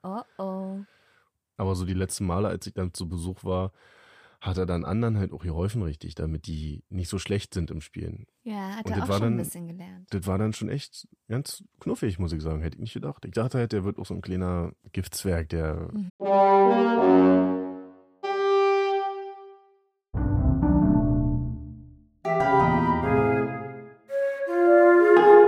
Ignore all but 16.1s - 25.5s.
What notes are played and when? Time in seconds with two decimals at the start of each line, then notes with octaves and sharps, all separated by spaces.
16.22 G3
16.65 A#3
16.97 F#2
18.24 G4
20.14 B1 G2 G#3 D4
20.34 D#1 D#2 C3
20.61 C2 D#3 F#3 D4
20.82 D1 B2 A3 D4
22.25 E3 G4 E5
22.40 C#3 G4 F5 G5 B5
22.59 E2 A#2 A#4 D#5
23.02 A2 C3 G#4 F5
24.10 C#5
24.47 F4
24.66 D5
24.99 G#4
25.17 G#4 A#4